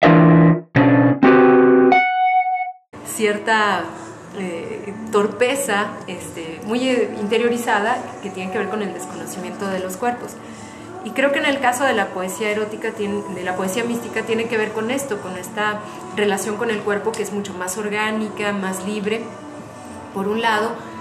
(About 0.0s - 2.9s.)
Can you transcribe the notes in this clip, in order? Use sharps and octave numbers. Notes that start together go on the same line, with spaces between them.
E3 D4 F4 A#4 D5 E5
B2 C#4 D4
C4 F#4 G4 B4
F#5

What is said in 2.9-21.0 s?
cierta eh, torpeza este, muy interiorizada que tiene que ver con el desconocimiento de los cuerpos. Y creo que en el caso de la poesía erótica, de la poesía mística, tiene que ver con esto, con esta relación con el cuerpo que es mucho más orgánica, más libre, por un lado,